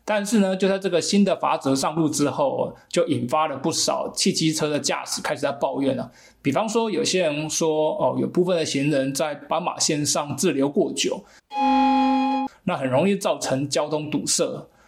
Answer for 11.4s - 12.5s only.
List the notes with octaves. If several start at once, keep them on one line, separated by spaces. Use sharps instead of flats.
C4 G#5